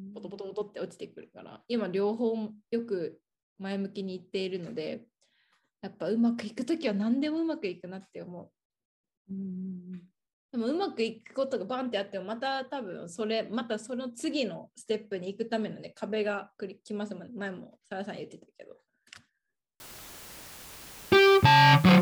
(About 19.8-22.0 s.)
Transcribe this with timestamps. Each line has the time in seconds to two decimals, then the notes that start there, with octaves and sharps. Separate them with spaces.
21.13 G4
21.44 C#3 A5
21.85 F#3 C5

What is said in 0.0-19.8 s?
ポトポトポトって落ちてくるから。今両方よく前向きにいっているのでやっぱうまくいく時は何でもうまくいくなって思う。うんでもうまくいくことがバンってあってもまた多分それまたその次のステップに行くためのね壁が来ます。もん前もサラさん言ってたけど